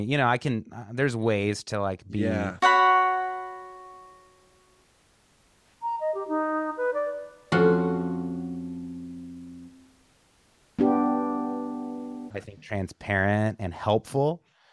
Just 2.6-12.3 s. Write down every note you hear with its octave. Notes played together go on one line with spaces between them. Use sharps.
F#4 C#5 F#5 B5
A#5
D#5
G4
D#4
B4
D5
F2 F3 C#4 F#4
B3 D4 G4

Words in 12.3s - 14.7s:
I think, transparent and helpful